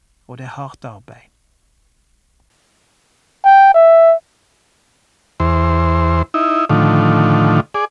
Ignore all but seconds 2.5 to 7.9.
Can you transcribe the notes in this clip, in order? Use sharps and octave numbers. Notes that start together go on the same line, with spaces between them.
G5
E5
E2 C5
D#4 E4
A2 D3 D#3 F3
G#4 D5